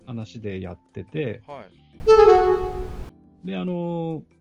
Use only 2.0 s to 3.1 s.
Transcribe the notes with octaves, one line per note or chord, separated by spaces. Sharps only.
A4
G#4
F#4